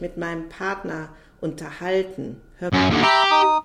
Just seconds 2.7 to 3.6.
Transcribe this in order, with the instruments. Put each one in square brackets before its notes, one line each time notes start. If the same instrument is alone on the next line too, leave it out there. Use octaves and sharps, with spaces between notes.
[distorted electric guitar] F#2
D#2 D3
[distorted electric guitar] G4 [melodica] E5 A#5 B5
[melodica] D#4 D#6